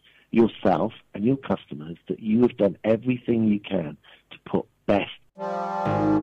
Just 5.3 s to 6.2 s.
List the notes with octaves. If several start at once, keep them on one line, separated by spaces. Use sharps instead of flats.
F3 G3
G#1